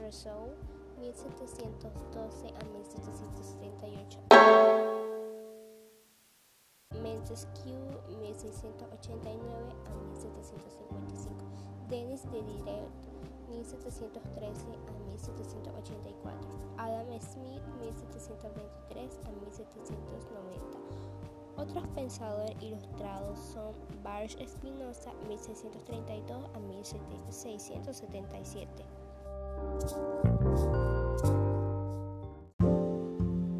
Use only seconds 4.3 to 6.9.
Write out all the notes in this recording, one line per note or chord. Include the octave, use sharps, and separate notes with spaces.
A3 G4 C#5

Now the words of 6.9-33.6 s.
Montesquieu 1689 a 1755, Denis Diderot 1713 a 1784, Adam Smith 1723 a 1790. Otros pensadores ilustrados son Baruch Spinoza 1632 a 1677.